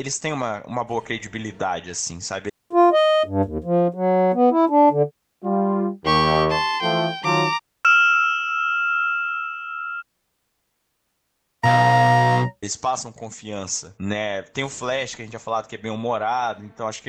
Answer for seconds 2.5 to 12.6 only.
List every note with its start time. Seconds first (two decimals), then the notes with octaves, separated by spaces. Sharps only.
2.73 F4
2.93 D#5
3.26 G2
3.45 D#2
3.64 F3
3.94 F#3
4.34 B3
4.51 E4
4.70 D4
4.91 D3
5.44 G3 F4
6.05 D#2 G4 C#6
6.50 A5 C6
6.82 E3 F3 A3 G5
7.24 D#3 F3 F#3 A#5 D6
7.85 E6 F6 E7
11.64 B1 F5 A#5